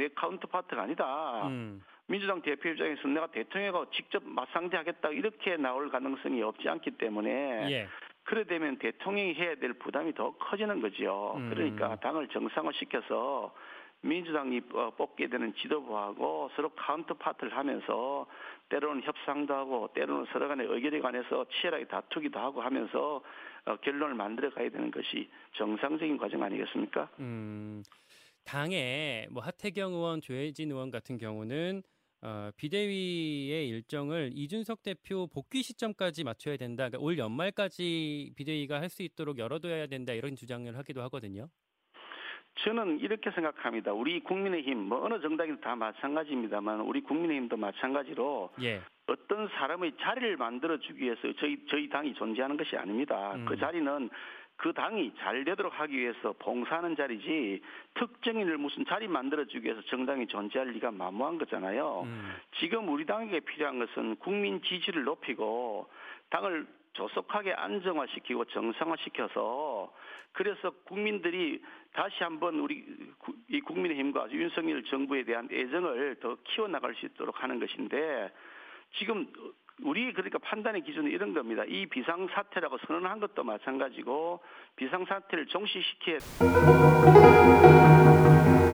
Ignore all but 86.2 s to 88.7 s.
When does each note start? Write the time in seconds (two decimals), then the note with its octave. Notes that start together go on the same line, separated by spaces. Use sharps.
86.41 F2 A#4
86.55 B4
86.62 D#3
86.67 F#4 A#4
86.82 D#3
87.03 D#3 F#4
87.15 G#4
87.23 F2 F#4 A#4
87.44 F2
87.63 D#3 F#4 A#4
87.84 D#3
88.05 D#3
88.25 D#3
88.46 F2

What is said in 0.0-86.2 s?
내 counterpart가 아니다. 음. 민주당 대표 입장에서 내가 대통령하고 직접 맞상대하겠다 이렇게 나올 가능성이 없지 않기 때문에 예. 그래 되면 대통령이 해야 될 부담이 더 커지는 거죠. 음. 그러니까 당을 정상화시켜서 민주당이 어, 뽑게 되는 지도부하고 서로 counterpart를 하면서 때로는 협상도 하고 때로는 서로 간의 의견에 관해서 치열하게 다투기도 하고 하면서 어, 결론을 만들어 가야 되는 것이 정상적인 과정 아니겠습니까? 음. 당에 뭐 하태경 의원, 조혜진 의원 같은 경우는 어, 비대위의 일정을 이준석 대표 복귀 시점까지 맞춰야 된다. 그러니까 올 연말까지 비대위가 할수 있도록 열어둬야 된다 이런 주장을 하기도 하거든요. 저는 이렇게 생각합니다. 우리 국민의힘 뭐 어느 정당이든 다 마찬가지입니다만 우리 국민의힘도 마찬가지로 예. 어떤 사람의 자리를 만들어 주기 위해서 저희 저희 당이 존재하는 것이 아닙니다. 음. 그 자리는 그 당이 잘 되도록 하기 위해서 봉사하는 자리지 특정인을 무슨 자리 만들어 주기 위해서 정당이 존재할 리가 만무한 거잖아요. 음. 지금 우리 당에게 필요한 것은 국민 지지를 높이고 당을 조속하게 안정화시키고 정상화시켜서 그래서 국민들이 다시 한번 우리 구- 이 국민의힘과 윤석열 정부에 대한 애정을 더 키워나갈 수 있도록 하는 것인데 지금 우리 그러니까 판단의 기준은 이런 겁니다. 이 비상사태라고 선언한 것도 마찬가지고 비상사태를 종식시켜야